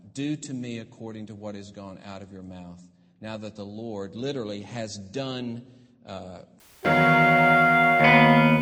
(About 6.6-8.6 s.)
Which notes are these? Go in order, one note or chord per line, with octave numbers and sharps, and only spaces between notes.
E2 D#3 F#3 F#4 F5
D#2 B3